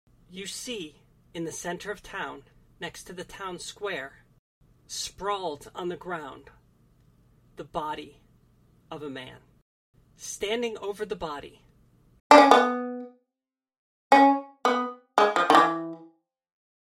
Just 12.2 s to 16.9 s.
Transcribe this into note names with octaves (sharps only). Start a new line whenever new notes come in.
D4
C#4
B3
C#4
B3
G#3
F3
D#3
E3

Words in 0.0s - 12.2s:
You see, in the center of town, next to the town square, sprawled on the ground, the body of a man. Standing over the body